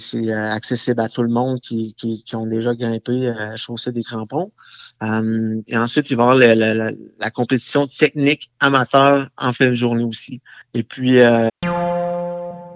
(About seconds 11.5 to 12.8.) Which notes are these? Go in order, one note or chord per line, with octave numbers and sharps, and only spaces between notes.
F3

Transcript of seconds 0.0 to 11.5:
accessible à tout le monde qui, qui, ont déjà grimpé, euh, chaussé des crampons. et ensuite, il va y avoir la, la, compétition technique amateur en fin de journée aussi. Et puis,